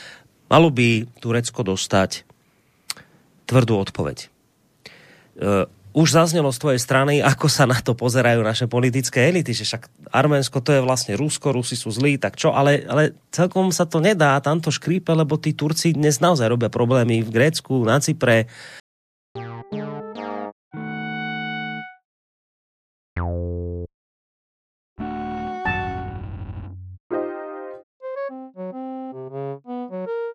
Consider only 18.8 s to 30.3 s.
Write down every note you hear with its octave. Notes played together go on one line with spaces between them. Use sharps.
A#2 G4
D3 G#3 A4
G#2 A#3
D#3 A3 F#5
F2
D#1 A3 D4 F#4
D#1 G#1 F#2 C#4 A5
D#4 F4 G4 C5 D#5
C5
C#5
C4
F#3
C4
C3
C#3
B3
F#3
A#4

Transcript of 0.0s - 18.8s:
malo by Turecko dostať tvrdú odpoveď. E, už zaznelo z tvojej strany, ako sa na to pozerajú naše politické elity, že však Arménsko to je vlastne Rusko, Rusi sú zlí, tak čo, ale, ale celkom sa to nedá, tamto škrípe, lebo tí Turci dnes naozaj robia problémy v Grécku, na Cypre,